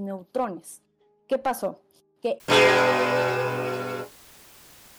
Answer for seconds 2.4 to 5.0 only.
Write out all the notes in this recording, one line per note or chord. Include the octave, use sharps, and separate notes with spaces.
G2 B2 G#3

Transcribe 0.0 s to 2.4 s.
neutrones. ¿Qué pasó? Que